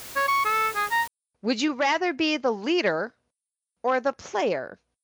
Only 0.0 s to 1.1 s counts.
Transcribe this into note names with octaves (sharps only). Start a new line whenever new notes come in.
C#5
C#6
A4
G#4
A#5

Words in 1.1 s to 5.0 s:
would you rather be the leader or the player?